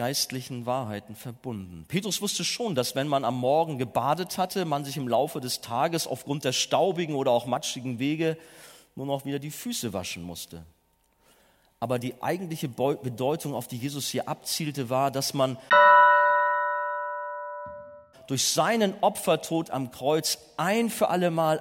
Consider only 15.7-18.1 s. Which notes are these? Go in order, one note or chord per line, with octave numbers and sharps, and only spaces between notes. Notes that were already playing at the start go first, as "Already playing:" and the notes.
D5 B5 E6 F#6 A#6